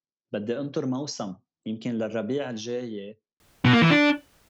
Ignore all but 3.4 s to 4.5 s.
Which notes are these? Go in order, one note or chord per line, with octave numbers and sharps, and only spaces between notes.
B2
A#3
E3
D4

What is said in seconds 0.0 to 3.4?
بدي انطر موسم يمكن للربيع الجاي